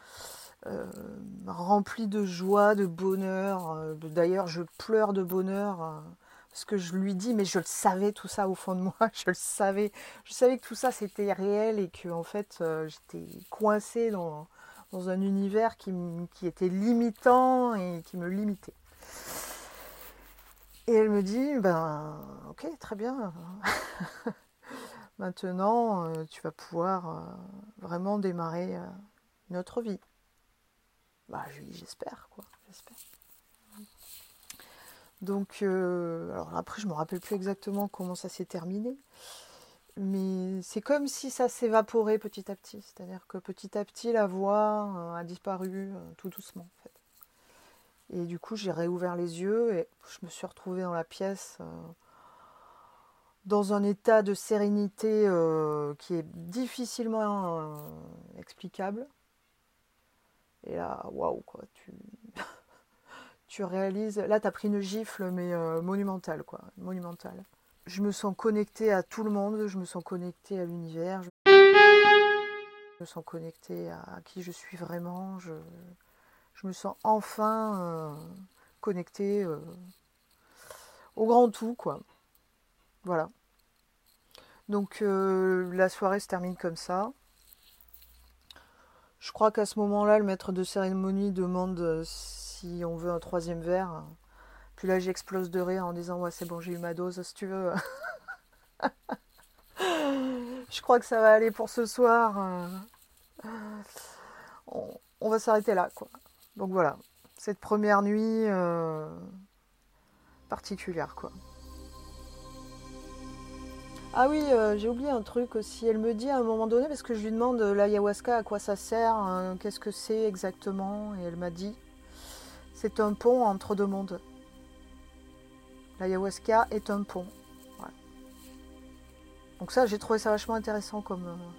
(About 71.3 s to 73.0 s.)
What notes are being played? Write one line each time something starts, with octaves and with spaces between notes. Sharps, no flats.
G4
G#4